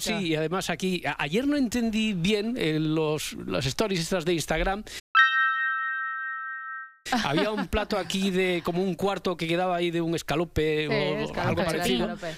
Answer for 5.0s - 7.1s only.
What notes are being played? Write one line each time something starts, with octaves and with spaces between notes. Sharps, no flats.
E6 G6 A#6